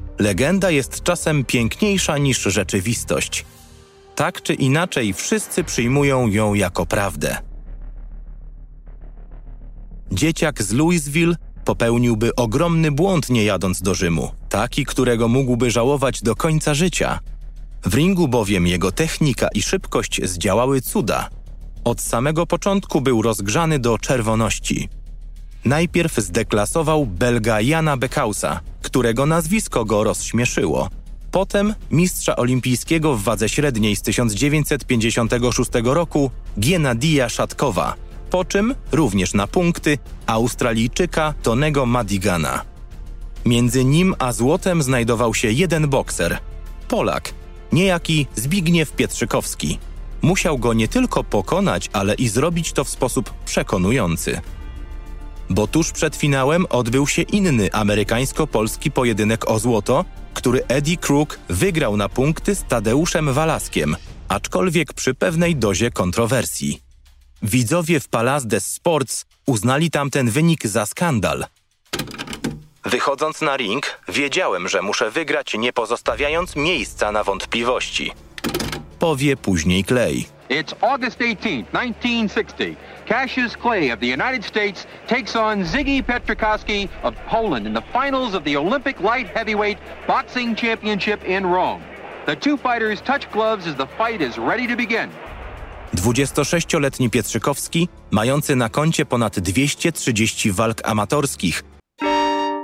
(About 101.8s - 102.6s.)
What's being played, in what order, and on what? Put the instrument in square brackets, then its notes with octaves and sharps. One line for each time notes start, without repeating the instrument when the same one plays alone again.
[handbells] D4 G4 D5 [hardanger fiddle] A#5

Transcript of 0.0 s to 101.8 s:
legenda jest czasem piękniejsza niż rzeczywistość. Tak czy inaczej, wszyscy przyjmują ją jako prawdę. Dzieciak z Louisville popełniłby ogromny błąd nie jadąc do Rzymu, taki, którego mógłby żałować do końca życia. W ringu bowiem jego technika i szybkość zdziałały cuda. Od samego początku był rozgrzany do czerwoności. Najpierw zdeklasował Belga Jana Bekausa, którego nazwisko go rozśmieszyło. Potem mistrza olimpijskiego w wadze średniej z 1956 roku Giennadija Szatkowa, po czym również na punkty Australijczyka Tonego Madigana. Między nim a złotem znajdował się jeden bokser Polak, niejaki Zbigniew Pietrzykowski. Musiał go nie tylko pokonać, ale i zrobić to w sposób przekonujący. Bo tuż przed finałem odbył się inny amerykańsko-polski pojedynek o złoto, który Eddie Crook wygrał na punkty z Tadeuszem Walaskiem, aczkolwiek przy pewnej dozie kontrowersji. Widzowie w Palace des Sports uznali tamten wynik za skandal. Wychodząc na ring, wiedziałem, że muszę wygrać, nie pozostawiając miejsca na wątpliwości. Powie później Clay. It's August 18, 1960. Cassius Clay of the United States takes on Ziggy Petrikowski of Poland in the finals of the Olympic Light Heavyweight Boxing Championship in Rome. The two fighters touch gloves as the fight is ready to begin. 26-letni Pietrzykowski, mający na koncie ponad 230 walk amatorskich,